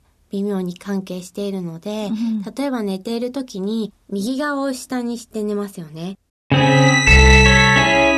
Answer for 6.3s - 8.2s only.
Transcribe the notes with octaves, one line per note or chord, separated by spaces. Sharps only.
C#3 C4 G#4 B6
C2 A4
A4 C#5
C#4 E4 G#4